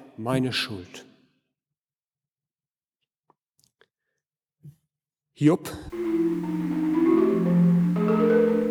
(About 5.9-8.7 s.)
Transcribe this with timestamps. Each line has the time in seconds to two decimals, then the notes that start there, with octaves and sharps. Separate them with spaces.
5.92 A3 F4
6.04 E4
6.10 F3
6.26 F3 D4
6.43 F3 D#4
6.60 C4 D4
6.71 D#4
6.77 D#3
6.83 D#4
6.94 C4 E4
7.06 F#4
7.11 A3
7.18 G4
7.29 F3
7.46 F3
7.63 F3
7.79 D4
7.96 A3 G#4
8.08 A4
8.13 D4
8.20 A#4
8.30 A3 B4
8.47 D4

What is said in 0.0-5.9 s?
meine Schuld. Hiob